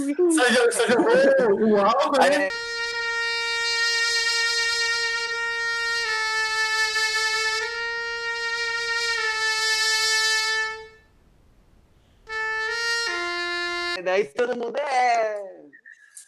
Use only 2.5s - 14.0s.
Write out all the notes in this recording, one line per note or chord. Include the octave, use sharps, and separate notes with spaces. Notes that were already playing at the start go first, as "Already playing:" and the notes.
Already playing: A#4
A#4
A#4
A4
A#4
A4
A4
A#4
F4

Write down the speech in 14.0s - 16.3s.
Aí, daí todo mundo é.